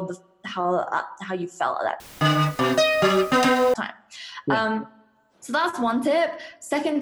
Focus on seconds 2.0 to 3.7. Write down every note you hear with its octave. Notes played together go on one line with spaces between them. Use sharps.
D3
B2
D#5
F#3
B3
B3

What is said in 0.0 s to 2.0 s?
the how uh, how you felt at that